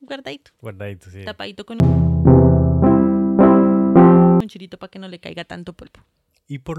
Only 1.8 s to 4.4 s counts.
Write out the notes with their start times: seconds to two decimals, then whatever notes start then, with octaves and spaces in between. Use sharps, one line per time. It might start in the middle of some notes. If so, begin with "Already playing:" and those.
Already playing: E2 C3 E3
2.25 E2 C3 E3
2.82 G3 C4 E4
3.39 G3 C4 E4
3.96 F3 C4 G4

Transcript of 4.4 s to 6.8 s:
un chirito para que no le caiga tanto polvo. Y por